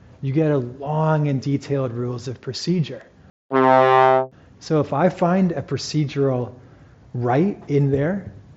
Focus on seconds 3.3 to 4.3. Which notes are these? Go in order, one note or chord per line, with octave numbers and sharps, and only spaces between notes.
C3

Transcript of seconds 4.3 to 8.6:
So if I find a procedural right in there,